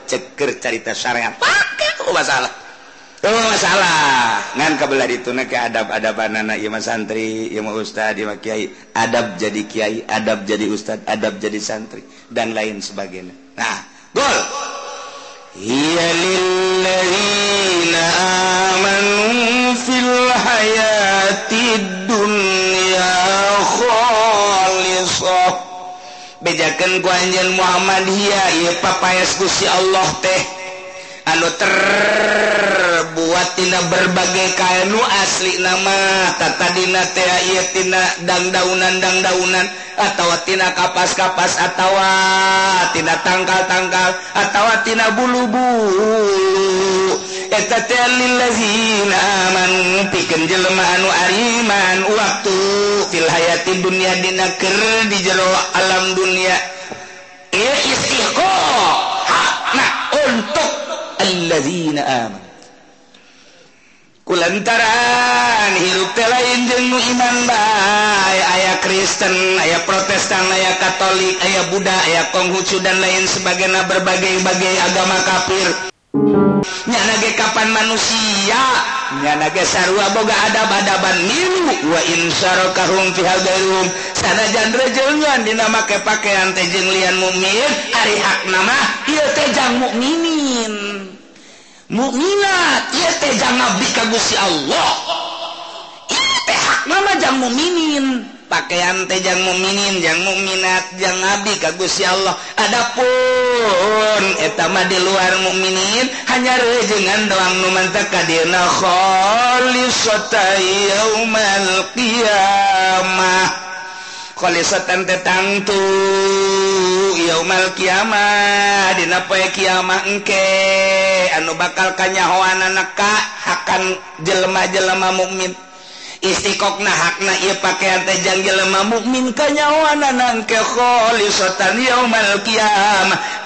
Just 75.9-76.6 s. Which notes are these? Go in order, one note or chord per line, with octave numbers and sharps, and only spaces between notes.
D3 G#3
G3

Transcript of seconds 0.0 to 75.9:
Ceker cerita syariat. Pakai kok masalah. Oh, salah. Ngan kebelah itu ke adab-ada banana Imam santri Imam Ustad Imam Kiai. Adab jadi Kiai adab jadi Ustad adab jadi santri dan lain sebagainya. Nah gol. Hiya lilladzina amanu fil hayatid dunya khalisah. Bejakeun ku anjeun Muhammad hiya ieu papayas Si Allah teh. anu terbuat tidak berbagai kainu asli nama tatadina tetina dan daunan dan daunan tina kapas-kapas atawatina tanggal-tanggal atawatina bulu-bulu anu Ariman waktu filhayati dunia dinaker di jero alam dunia istiqo alladzina kulantaran hidup lain jeung iman bae aya Kristen aya Protestan aya Katolik aya Buddha aya Konghucu dan lain sebagainya berbagai-bagai agama kafir